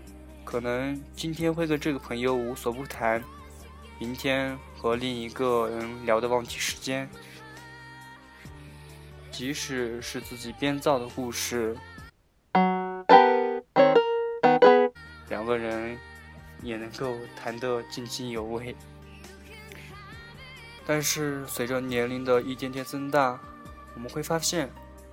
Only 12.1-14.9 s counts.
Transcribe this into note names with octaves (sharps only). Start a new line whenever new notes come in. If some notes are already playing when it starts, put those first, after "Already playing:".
F#3
B3 G4 A#4 B4 A5
D#3 C4 C#5
A#4
D#3 B3
B3 G#4 B4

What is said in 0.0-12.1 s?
可能今天会跟这个朋友无所不谈，明天和另一个人聊得忘记时间。即使是自己编造的故事，